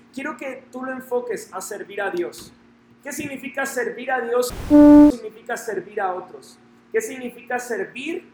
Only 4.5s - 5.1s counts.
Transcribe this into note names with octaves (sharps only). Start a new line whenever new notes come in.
D4